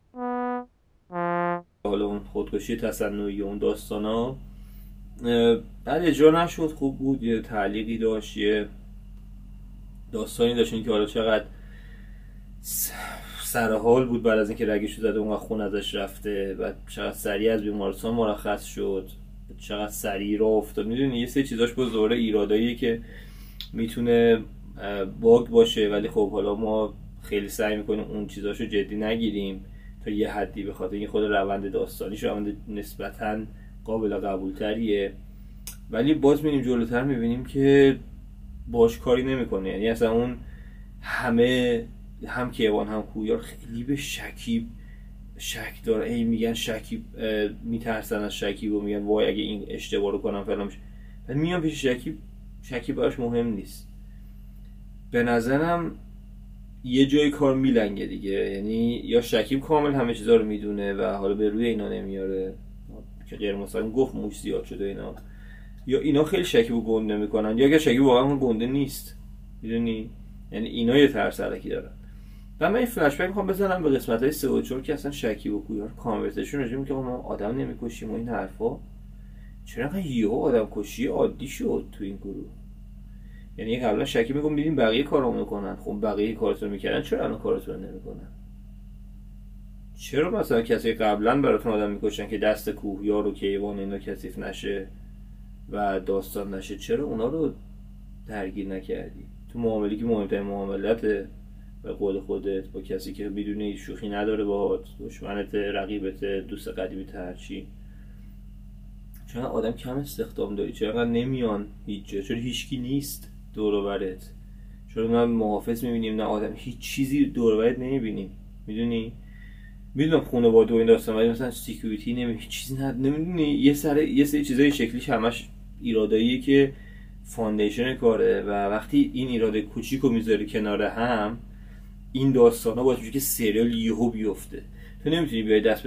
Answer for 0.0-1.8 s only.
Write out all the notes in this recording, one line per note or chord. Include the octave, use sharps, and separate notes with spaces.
B3
F3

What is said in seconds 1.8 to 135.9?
حالا اون خودکشی تصنعی اون داستان ها بعد اجرا نشد خوب بود یه تعلیقی داشت یه داستانی داشت که حالا چقدر سرحال بود بعد از اینکه رگشو زده اونقدر خون ازش رفته و چقدر سریع از بیمارستان مرخص شد چقدر سریع را افتاد. می‌دونی یه سه چیزاش با زوره ایرادایی که می‌تونه باگ باشه ولی خب حالا ما خیلی سعی می‌کنیم اون چیزاشو جدی نگیریم. تا یه حدی به خاطر این خود روند داستانیش روند نسبتا قابل قبولتریه. ولی باز می‌بینیم جلوتر می‌بینیم که باش کاری نمی‌کنه. یعنی اصلا اون همه هم کیوان هم کویار خیلی به شکیب شک داره. ای میگن شکیب میترسن از شکیب و میگن وای اگه این اشتباه رو کنم فلان میشه. میان پیش شکیب شکیب براش مهم نیست. به نظرم یه جای کار میلنگه دیگه. یعنی یا شکیب کامل همه چیزا رو می‌دونه و حالا به روی اینا نمیاره. که غیر مستقیم گفت موش زیاد شده اینا. یا اینا خیلی شکیب گنده می‌کنن یا اگر شکیب واقعا گنده نیست. می‌دونی؟ یعنی اینا یه ترس علکی دارن. و من این فلش بک می‌خوام بزنم به قسمت های 3 و 4 که اصلا شکی و کویار کانورسیشن راجع که ما آدم نمی‌کشیم و این حرفا. چرا یهو آدم کشی عادی شد تو این گروه؟ یعنی قبلا شکی میگم دیدیم بقیه کارمون می‌کنن. خب بقیه کارتون می‌کردن چرا الان کارتون نمی‌کنن؟ چرا مثلا کسی قبلا براتون آدم می‌کشن که دست کوهیار و کیوان اینا کثیف نشه و داستان نشه؟ چرا اونا رو درگیر نکردی؟ تو معاملی که مهمترین معاملت به قول خودت با کسی که می‌دونی شوخی نداره با دشمنت رقیبت دوست قدیمی هرچی چرا آدم کم استخدام داری؟ چرا نمیان هیچ چرا هیچکی نیست؟ دور چرا ما محافظ می‌بینیم نه آدم هیچ چیزی دور نمی‌بینیم. می‌دونی؟ می‌دونم خونه با دو این داستان ولی مثلا سیکیوریتی نمی چیزی نمی‌دونی؟ یه سر یه سری چیزای شکلیش همش ایراداییه که foundation کاره و وقتی این ایراده کوچیک رو می‌ذاری کنار هم این داستانا باعث میشه که سریال یهو بیفته. تو نمی‌تونی بیای دست